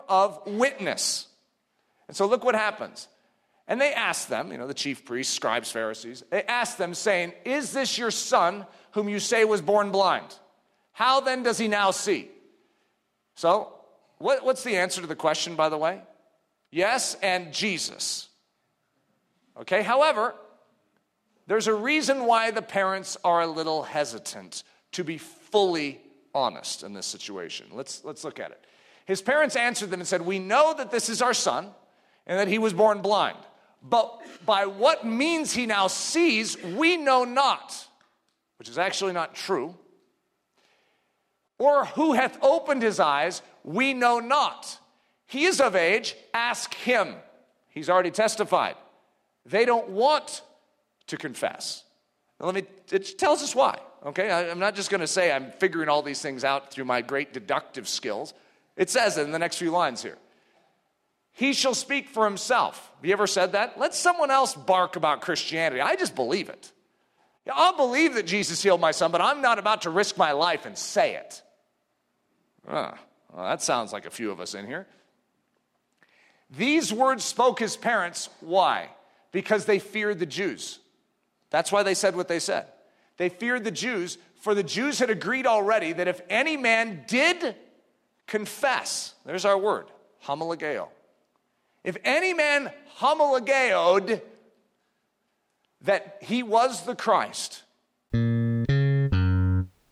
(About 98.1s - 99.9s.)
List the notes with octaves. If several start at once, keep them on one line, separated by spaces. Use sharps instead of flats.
A#2
C#3
F#2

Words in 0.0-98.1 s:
of witness. And so look what happens. And they asked them, you know, the chief priests, scribes, Pharisees, they asked them, saying, Is this your son whom you say was born blind? How then does he now see? So, what, what's the answer to the question, by the way? Yes, and Jesus. Okay, however, there's a reason why the parents are a little hesitant to be fully honest in this situation. Let's, let's look at it. His parents answered them and said, We know that this is our son and that he was born blind. But by what means he now sees, we know not, which is actually not true. or who hath opened his eyes, we know not. He is of age, ask him. He's already testified. They don't want to confess. Let me, it tells us why, okay? I'm not just going to say I'm figuring all these things out through my great deductive skills. It says it in the next few lines here. He shall speak for himself. Have you ever said that? Let someone else bark about Christianity. I just believe it. I'll believe that Jesus healed my son, but I'm not about to risk my life and say it. Ah, well, that sounds like a few of us in here. These words spoke his parents. Why? Because they feared the Jews. That's why they said what they said. They feared the Jews, for the Jews had agreed already that if any man did confess, there's our word, homologeo. If any man homologeoed that he was the Christ,